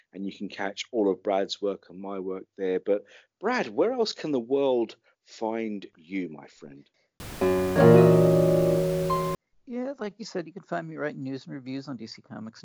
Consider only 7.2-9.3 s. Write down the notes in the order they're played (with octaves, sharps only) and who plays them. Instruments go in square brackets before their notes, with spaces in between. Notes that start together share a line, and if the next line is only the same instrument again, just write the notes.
[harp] F#2
[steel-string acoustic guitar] A#2 D4 [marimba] E3 [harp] A#4 C#5 F5
[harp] F#4 D#5 E5
C6